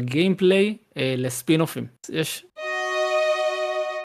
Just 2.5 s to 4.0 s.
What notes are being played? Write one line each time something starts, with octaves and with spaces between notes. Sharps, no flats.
F#4 D#5